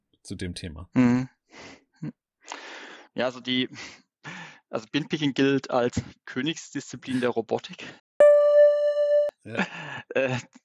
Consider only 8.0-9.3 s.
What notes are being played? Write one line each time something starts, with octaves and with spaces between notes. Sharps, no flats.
D5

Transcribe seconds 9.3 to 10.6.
Ja. äh,